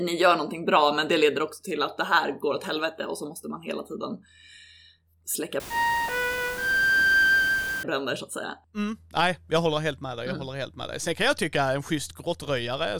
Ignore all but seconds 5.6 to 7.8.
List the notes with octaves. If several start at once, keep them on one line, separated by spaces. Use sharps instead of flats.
A#5
B4
G6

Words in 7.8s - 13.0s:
bränder så att säga. Mm, nej, jag håller helt med dig, jag Mm. håller helt med dig. Sen kan jag tycka en schysst grottröjare